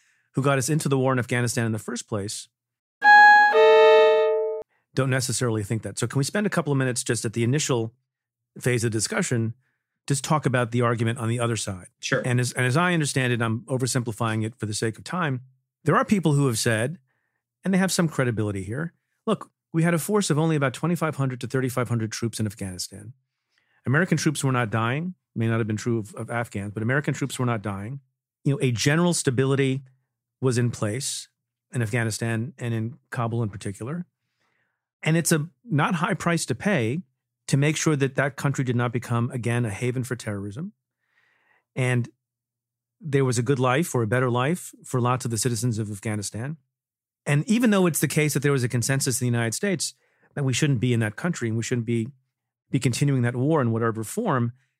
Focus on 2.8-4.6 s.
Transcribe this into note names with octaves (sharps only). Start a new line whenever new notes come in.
G#5
A4 D#5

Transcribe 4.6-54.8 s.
don't necessarily think that. So, can we spend a couple of minutes just at the initial phase of discussion, just talk about the argument on the other side? Sure. And as, and as I understand it, I'm oversimplifying it for the sake of time. There are people who have said, and they have some credibility here look, we had a force of only about 2,500 to 3,500 troops in Afghanistan. American troops were not dying may not have been true of, of Afghans, but American troops were not dying. You know, a general stability was in place in Afghanistan and in Kabul in particular. And it's a not high price to pay to make sure that that country did not become, again, a haven for terrorism. And there was a good life or a better life for lots of the citizens of Afghanistan. And even though it's the case that there was a consensus in the United States that we shouldn't be in that country and we shouldn't be, be continuing that war in whatever form,